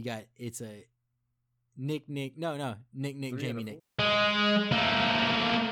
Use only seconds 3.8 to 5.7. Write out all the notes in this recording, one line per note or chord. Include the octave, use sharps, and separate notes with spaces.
G#3
A3 A#3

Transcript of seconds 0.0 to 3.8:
You got it's a Nick Nick. No, no, Nick Nick Three Jamie Nick.